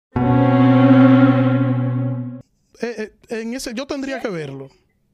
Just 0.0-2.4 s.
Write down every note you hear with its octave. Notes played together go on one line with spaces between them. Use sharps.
B2 C4 C#4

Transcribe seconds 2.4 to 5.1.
eh, eh, en ese yo tendría que verlo.